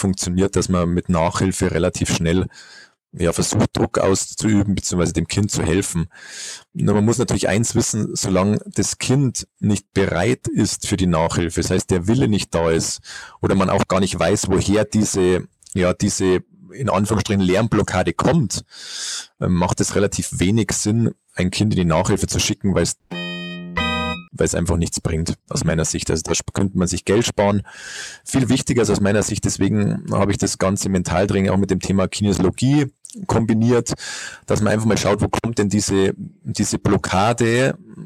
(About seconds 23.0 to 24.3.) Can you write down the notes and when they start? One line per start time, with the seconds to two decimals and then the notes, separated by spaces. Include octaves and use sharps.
23.11 F2 D#5
23.77 E2 A#3 B4 D#5 G5 D#6